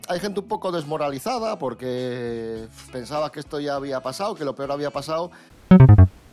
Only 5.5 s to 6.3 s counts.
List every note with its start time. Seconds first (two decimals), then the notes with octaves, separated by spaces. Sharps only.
5.71 F#3
5.80 C3
5.89 G#2
5.98 F#2